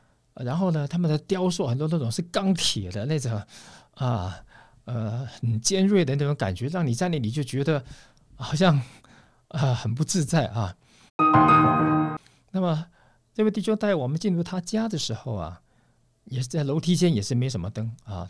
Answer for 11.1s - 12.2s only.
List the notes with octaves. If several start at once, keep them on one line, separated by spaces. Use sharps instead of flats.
D#3 D#6
D#2 C6
D#3 D#6
D#2
D#3